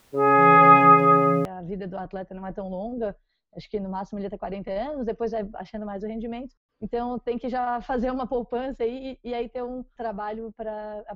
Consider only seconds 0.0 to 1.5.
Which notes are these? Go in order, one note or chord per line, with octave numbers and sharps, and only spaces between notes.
C#3 G#4
E3
C#3
E3
C#3
E3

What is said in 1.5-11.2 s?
a vida do atleta não é tão longa, acho que no máximo ele tem 40 anos, depois vai achando mais o rendimento. Então tem que já fazer uma poupança aí e, e aí ter um trabalho para a